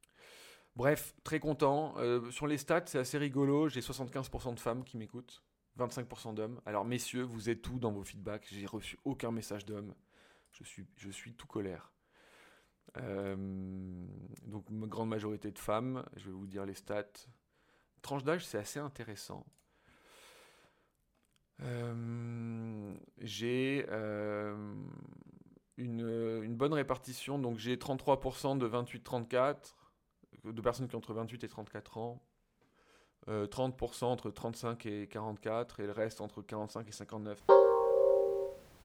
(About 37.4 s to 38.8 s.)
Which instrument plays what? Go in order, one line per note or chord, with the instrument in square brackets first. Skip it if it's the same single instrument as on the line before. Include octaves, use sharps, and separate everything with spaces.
[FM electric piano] G4 A#4 C5 C#5